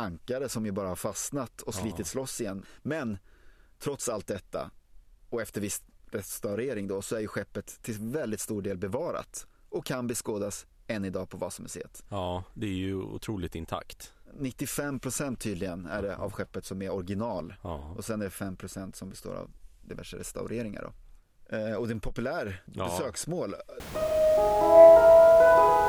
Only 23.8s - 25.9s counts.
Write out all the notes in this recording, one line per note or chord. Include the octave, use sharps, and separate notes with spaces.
D#5
G#4
E4
A#4
B4
G#4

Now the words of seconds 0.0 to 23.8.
ankare som ju bara har fastnat och Ja. slitits loss igen. Men trots allt detta och efter viss restaurering då så är ju skeppet till väldigt stor del bevarat och kan beskådas än idag på Vasamuseet. Ja, det är ju otroligt intakt. 95% tydligen är det av skeppet som är original Ja, och sen är det 5% som består av diverse restaureringar då. Eh, och det är en populär Ja. besöksmål.